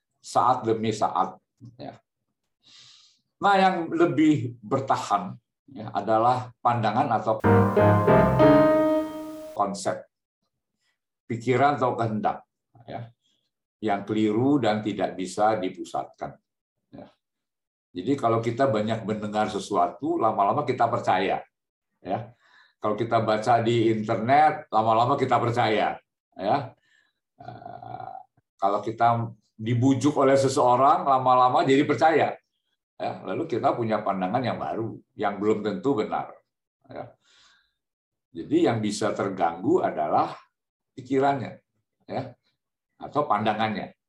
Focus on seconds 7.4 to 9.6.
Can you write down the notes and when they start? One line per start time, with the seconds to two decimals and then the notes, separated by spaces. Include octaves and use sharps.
7.44 G#2 G3 A#3
7.76 G#2 F3 G#3
8.07 C2 C3 F3 G#3
8.39 D3 G#3 D#4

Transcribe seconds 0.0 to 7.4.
saat demi saat. Ya. Nah, yang lebih bertahan ya, adalah pandangan atau